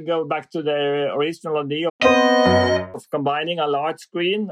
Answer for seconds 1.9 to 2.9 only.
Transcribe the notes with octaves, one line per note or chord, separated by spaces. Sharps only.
B3 C4 C5 D#5
F#2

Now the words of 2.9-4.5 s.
of combining a large screen